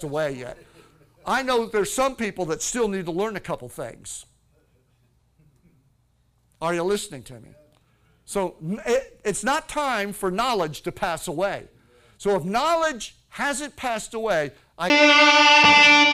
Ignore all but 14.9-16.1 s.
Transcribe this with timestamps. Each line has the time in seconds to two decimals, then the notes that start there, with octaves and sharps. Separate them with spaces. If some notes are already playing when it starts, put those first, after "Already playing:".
Already playing: D4
15.65 D4